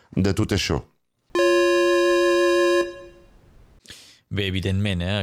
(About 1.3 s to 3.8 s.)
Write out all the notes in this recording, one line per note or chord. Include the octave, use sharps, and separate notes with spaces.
F4 C#5